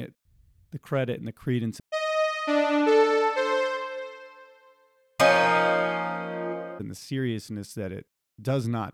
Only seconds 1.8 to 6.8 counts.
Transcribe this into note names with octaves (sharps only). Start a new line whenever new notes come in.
D#5
D4
A4
C5
F3 A#3 C#4 D#4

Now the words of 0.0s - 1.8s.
it the credit and the credence